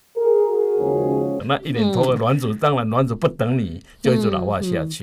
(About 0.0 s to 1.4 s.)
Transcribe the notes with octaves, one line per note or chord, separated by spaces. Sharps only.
G#4 A#4
F#4 G#4
D#2 C#3 F3 G#3 C#4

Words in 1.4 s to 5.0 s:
那一年多的卵子，当然卵子不等你就一直老化下去。